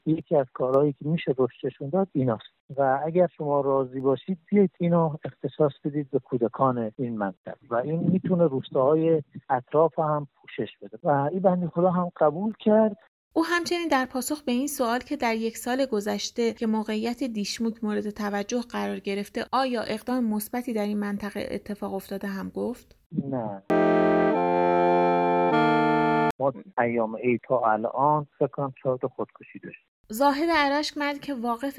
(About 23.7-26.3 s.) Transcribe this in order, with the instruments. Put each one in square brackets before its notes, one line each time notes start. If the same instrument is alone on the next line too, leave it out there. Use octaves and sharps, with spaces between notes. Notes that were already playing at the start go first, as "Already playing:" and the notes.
Already playing: [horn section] F3 A3 D#4 G4
F3 C4 F4 A4
D#3 A#3 D#4 A4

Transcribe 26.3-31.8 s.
ما ایام ای تا الان فکر کنم چهار خودکشی داشت زاهد عرشک مرد که واقف